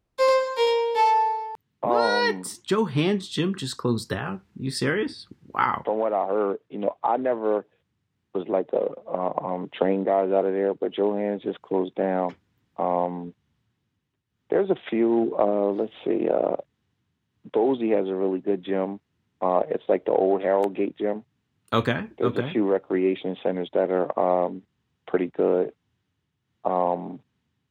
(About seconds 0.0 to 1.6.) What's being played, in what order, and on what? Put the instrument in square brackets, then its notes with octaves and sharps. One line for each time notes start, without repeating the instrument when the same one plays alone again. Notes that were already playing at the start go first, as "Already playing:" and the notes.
[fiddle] C5
A#4
A4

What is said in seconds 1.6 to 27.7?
What? Um, Joe Hand's gym just closed down? You serious? Wow. From what I heard, you know, I never was like a uh, um, train guys out of there, but Joe Hands just closed down. Um, there's a few. Uh, let's see. Uh, has a really good gym. Uh, it's like the old Harold Gate gym. Okay. There's okay. a few recreation centers that are um, pretty good. Um,